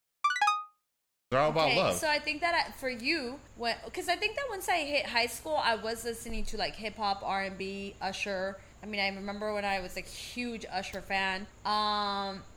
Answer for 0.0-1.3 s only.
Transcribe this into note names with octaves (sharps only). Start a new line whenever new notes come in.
D6
F#6
B6
G#5
D#6